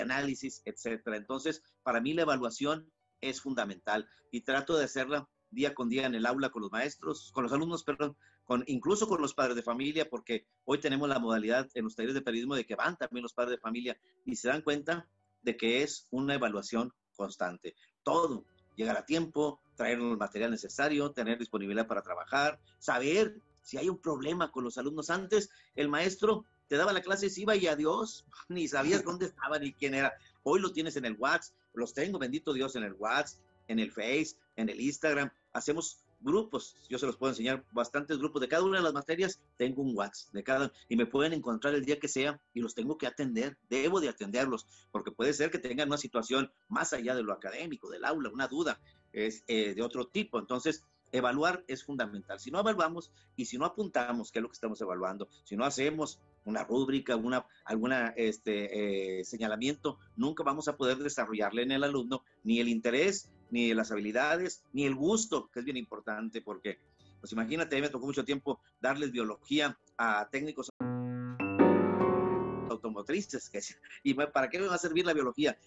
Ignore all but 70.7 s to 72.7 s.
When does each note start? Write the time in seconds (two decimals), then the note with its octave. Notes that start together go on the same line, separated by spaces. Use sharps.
70.80 B2
71.40 G2 E7
71.59 F3 F#3 G#3 B3 D4
72.00 D#1 F#4 C6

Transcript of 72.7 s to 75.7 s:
automotrices, que, y ¿para qué me va a servir la biología?